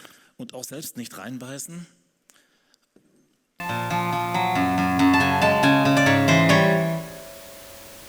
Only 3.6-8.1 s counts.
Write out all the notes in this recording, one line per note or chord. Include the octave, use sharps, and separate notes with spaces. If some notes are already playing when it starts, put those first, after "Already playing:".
Already playing: F3 A5
A#2
F3
F3
F#3
F#2
F#2
F#2
A5
C#3 G#5
G#3 A5
C#3 G#5
C#3
D5
G#2 C#5
E3 C5
G3 C#5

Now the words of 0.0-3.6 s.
und auch selbst nicht reinbeißen.